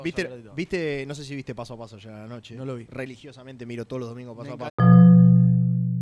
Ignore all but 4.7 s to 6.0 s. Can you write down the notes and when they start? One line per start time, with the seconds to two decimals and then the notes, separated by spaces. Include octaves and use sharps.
4.79 B2 F3